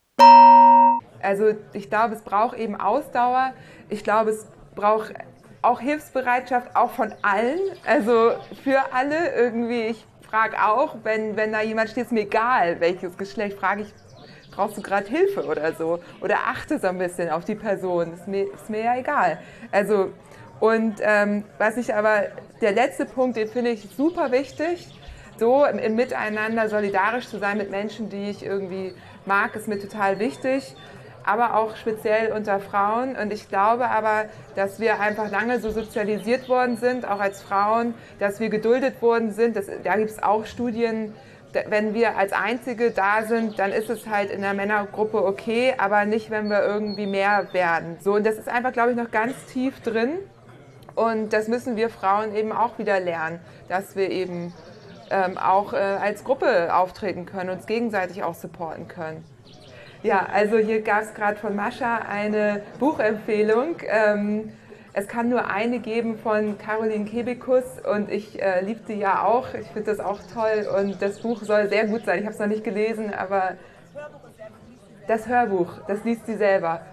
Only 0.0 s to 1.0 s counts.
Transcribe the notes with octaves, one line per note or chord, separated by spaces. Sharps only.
B3 C#5 A#5 B5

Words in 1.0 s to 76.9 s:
also ich glaube, es braucht eben Ausdauer. Ich glaube, es braucht auch Hilfsbereitschaft, auch von allen. Also für alle irgendwie. Ich frage auch, wenn, wenn da jemand steht, ist mir egal, welches Geschlecht, frage ich, brauchst du gerade Hilfe oder so? Oder achte so ein bisschen auf die Person. Ist mir, ist mir ja egal. Also und ähm, was ich aber, der letzte Punkt, den finde ich super wichtig, so im, im, Miteinander solidarisch zu sein mit Menschen, die ich irgendwie mag, ist mir total wichtig, aber auch speziell unter Frauen. Und ich glaube aber, dass wir einfach lange so sozialisiert worden sind, auch als Frauen, dass wir geduldet worden sind. Das, da gibt es auch Studien, wenn wir als Einzige da sind, dann ist es halt in der Männergruppe okay, aber nicht, wenn wir irgendwie mehr werden. So, und das ist einfach, glaube ich, noch ganz tief drin. Und das müssen wir Frauen eben auch wieder lernen, dass wir eben ähm, auch äh, als Gruppe auftreten können, uns gegenseitig auch supporten können. Ja, also hier gab es gerade von Mascha eine Buchempfehlung. Ähm, es kann nur eine geben von Caroline Kebekus und ich äh, liebe die ja auch. Ich finde das auch toll und das Buch soll sehr gut sein. Ich habe es noch nicht gelesen, aber das Hörbuch, das liest sie selber.